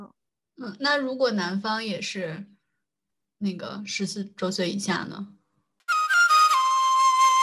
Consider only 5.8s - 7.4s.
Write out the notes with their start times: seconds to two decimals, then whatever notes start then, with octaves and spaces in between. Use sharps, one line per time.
5.89 F6
5.92 D#6
6.09 G6
6.14 F6
6.29 D#6
6.49 D#6
6.54 C6